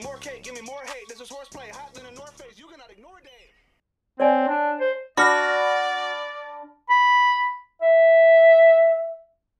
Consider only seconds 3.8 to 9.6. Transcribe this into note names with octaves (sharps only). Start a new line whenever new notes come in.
C4 C#5 D5 G#5
D4
C5
D4 F#4 D5 B5 F6 A#6
B5
E5